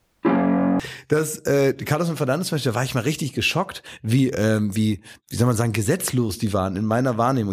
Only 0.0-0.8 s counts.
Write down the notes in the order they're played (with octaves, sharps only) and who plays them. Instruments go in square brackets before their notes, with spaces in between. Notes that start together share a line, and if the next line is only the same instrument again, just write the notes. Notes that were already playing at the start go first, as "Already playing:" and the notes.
[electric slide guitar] F#2 D3 A#3 C#4 E4 G4